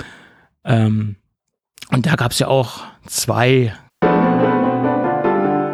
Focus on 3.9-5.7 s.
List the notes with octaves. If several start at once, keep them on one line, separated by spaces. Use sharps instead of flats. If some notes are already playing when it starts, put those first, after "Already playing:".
F3 A3 B3 D4
B2 C4
C4
A3 B3
B2 C4
A3 B3 D4
D3 D4 F4
G3 F4 A4
D3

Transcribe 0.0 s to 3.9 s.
Ähm, und da gab es ja auch zwei